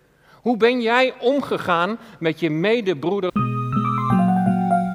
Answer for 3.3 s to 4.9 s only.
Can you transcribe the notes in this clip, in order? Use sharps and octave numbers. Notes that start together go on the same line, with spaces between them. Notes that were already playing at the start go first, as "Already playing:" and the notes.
B2 G#3 D#6
B2 G#3 E6
D6
C6
A#2 F#3 G5
F5
F#5
G5
A#2 F#3 F5
F5